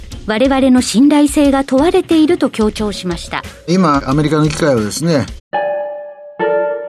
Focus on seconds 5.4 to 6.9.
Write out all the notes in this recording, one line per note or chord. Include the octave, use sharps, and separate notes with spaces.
D5 G#5
A4 A#4 D5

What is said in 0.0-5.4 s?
我々の信頼性が問われていると強調しました今アメリカの議会はですね